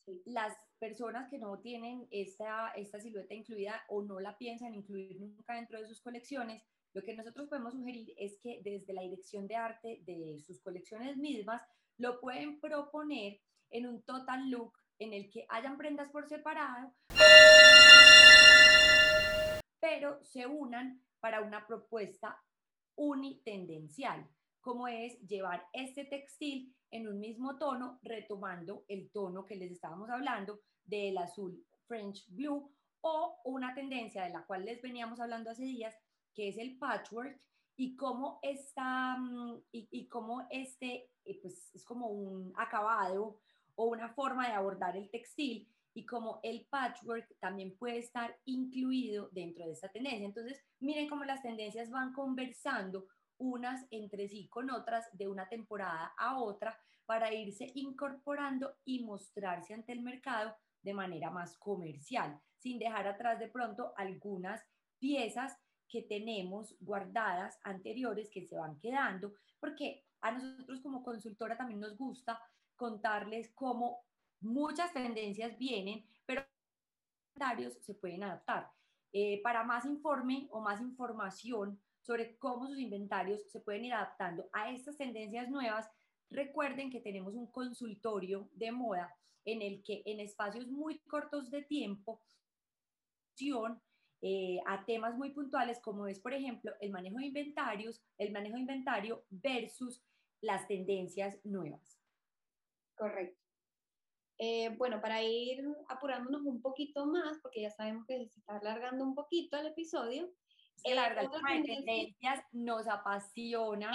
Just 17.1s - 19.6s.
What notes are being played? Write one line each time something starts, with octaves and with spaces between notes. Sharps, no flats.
D#5 F6 A6 B6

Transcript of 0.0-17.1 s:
las personas que no tienen esta, esta silueta incluida o no la piensan incluir nunca dentro de sus colecciones, lo que nosotros podemos sugerir es que desde la dirección de arte de sus colecciones mismas lo pueden proponer en un total look en el que hayan prendas por separado,